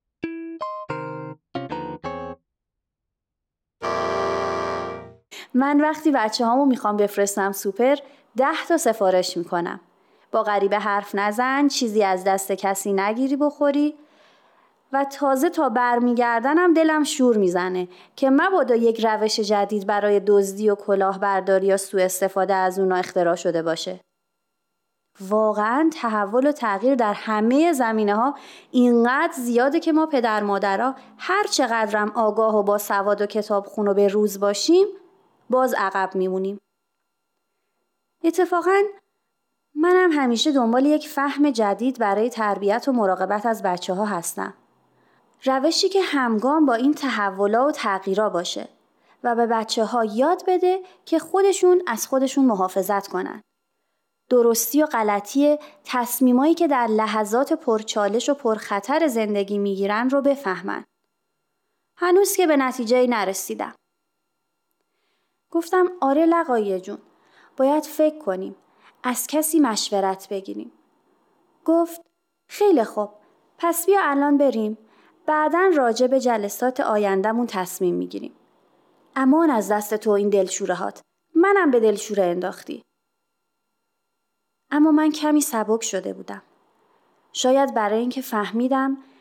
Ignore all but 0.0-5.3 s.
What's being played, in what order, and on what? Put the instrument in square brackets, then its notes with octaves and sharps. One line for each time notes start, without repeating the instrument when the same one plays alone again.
[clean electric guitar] E4
D#5 C6
C3 D#3 A#4 C5
C3 C#4 F4
D#2 D3 D#3 F3 B4 A#5
E2 C4 G#4 C#5
[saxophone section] F2 A#2 G3 G4 A#4 E5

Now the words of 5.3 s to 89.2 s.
من وقتی بچه هامو می‌خوام بفرستم سوپر ده تا سفارش می‌کنم. با غریبه حرف نزن چیزی از دست کسی نگیری بخوری و تازه تا برمیگردنم دلم شور می‌زنه که مبادا یک روش جدید برای دزدی و کلاهبرداری یا سوء استفاده از اونا اختراع شده باشه واقعا تحول و تغییر در همه زمینه ها اینقدر زیاده که ما پدر مادرها هر چقدرم آگاه و با سواد و کتاب خون و به روز باشیم باز عقب میمونیم. اتفاقا منم همیشه دنبال یک فهم جدید برای تربیت و مراقبت از بچه ها هستم. روشی که همگام با این تحولا و تغییرا باشه و به بچه ها یاد بده که خودشون از خودشون محافظت کنن. درستی و غلطی تصمیمایی که در لحظات پرچالش و پرخطر زندگی می‌گیرن رو بفهمن. هنوز که به نتیجه نرسیدم. گفتم آره لقایه جون باید فکر کنیم. از کسی مشورت بگیریم. گفت خیلی خوب پس بیا الان بریم. بعدا راجع به جلسات آیندهمون تصمیم می‌گیریم. امان از دست تو این دلشورهات. منم به دلشوره انداختی. اما من کمی سبک شده بودم. شاید برای اینکه فهمیدم